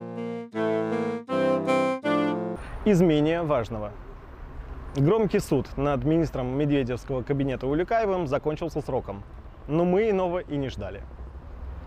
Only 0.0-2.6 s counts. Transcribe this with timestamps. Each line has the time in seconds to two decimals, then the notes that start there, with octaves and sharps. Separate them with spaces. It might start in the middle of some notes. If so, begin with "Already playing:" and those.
Already playing: A#2 F3
0.16 A#3
0.54 A2 E3 A3
0.91 A#3
1.29 G2 E3 C4
1.66 C4
2.04 A2 F3 D4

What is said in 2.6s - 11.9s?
Из менее важного. Громкий суд над министром Медведевского кабинета Улюкаевым закончился сроком. Но мы иного и не ждали.